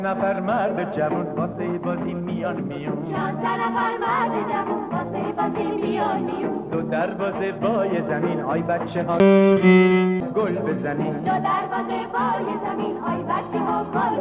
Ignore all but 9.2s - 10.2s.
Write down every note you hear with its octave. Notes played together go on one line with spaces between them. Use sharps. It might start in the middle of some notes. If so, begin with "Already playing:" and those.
Already playing: G3
F#3